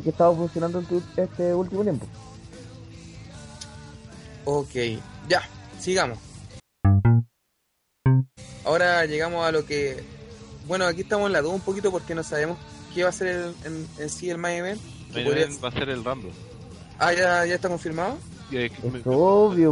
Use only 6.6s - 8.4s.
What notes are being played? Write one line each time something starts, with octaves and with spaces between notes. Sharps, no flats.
G2
A#2
C3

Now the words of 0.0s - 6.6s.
que estaba funcionando en este último tiempo. Ok, ya, sigamos.